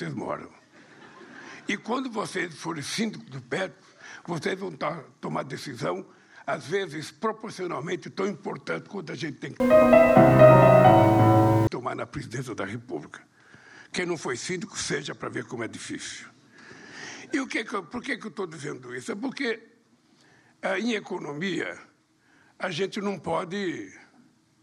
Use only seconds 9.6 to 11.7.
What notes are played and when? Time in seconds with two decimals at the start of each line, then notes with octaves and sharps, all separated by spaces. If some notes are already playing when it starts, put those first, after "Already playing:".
Already playing: B3 C5
9.70 D#5
9.81 B3
9.93 E5
10.16 C2 F#5
10.39 D#5
10.50 F#3
10.62 E5
10.84 A2 F#5
11.19 A2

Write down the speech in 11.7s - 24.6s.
tomar na presidência da República. Quem não foi síndico, seja para ver como é difícil. E o que, que por que, que eu estou dizendo isso? É porque eh, em economia a gente não pode